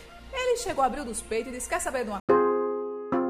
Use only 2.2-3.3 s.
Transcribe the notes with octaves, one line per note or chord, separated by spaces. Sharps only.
C4 F4 G#4 C5
C4 F4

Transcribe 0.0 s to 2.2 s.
Ele chegou, abriu dos peitos e disse: Quer saber de uma